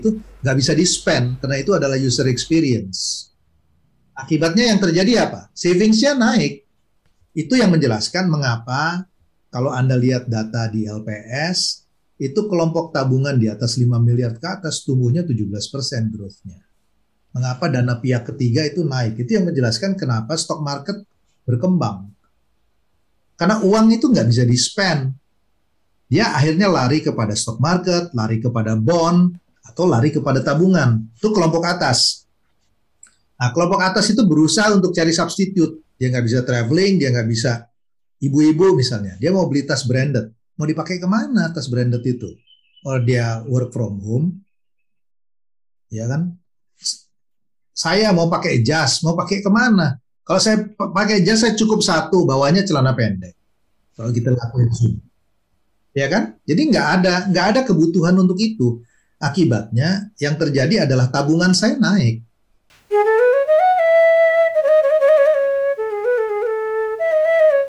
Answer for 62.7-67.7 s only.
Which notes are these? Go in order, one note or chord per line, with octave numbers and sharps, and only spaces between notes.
G#4
A4
B4
C#5
D#5
F#5
F#5
E5
D#5
C#5
D#5
C#5
D#5
C#5
D#5
C#5
D#5
C#5
A4
G#4
B4
A4
G#4
B4
A4
E5
D#5
E5
D#5
C#5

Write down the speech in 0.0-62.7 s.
itu nggak bisa di spend karena itu adalah user experience. Akibatnya yang terjadi apa? Savingsnya naik. Itu yang menjelaskan mengapa kalau Anda lihat data di LPS, itu kelompok tabungan di atas 5 miliar ke atas tumbuhnya 17% growth-nya. Mengapa dana pihak ketiga itu naik? Itu yang menjelaskan kenapa stock market berkembang. Karena uang itu nggak bisa di-spend dia akhirnya lari kepada stock market, lari kepada bond, atau lari kepada tabungan. Itu kelompok atas. Nah, kelompok atas itu berusaha untuk cari substitute. Dia nggak bisa traveling, dia nggak bisa ibu-ibu misalnya. Dia mau beli tas branded. Mau dipakai ke mana tas branded itu? Oh dia work from home, ya kan? Saya mau pakai jas, mau pakai ke mana? Kalau saya pakai jas, saya cukup satu, bawahnya celana pendek. Kalau kita lakuin zoom ya kan? Jadi nggak ada nggak ada kebutuhan untuk itu. Akibatnya yang terjadi adalah tabungan saya naik.